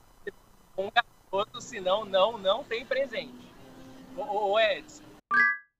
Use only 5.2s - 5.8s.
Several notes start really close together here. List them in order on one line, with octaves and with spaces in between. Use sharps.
D6 G6 G#6 B6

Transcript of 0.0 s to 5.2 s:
Um garoto, senão não, não tem presente. Ô, ô Edson,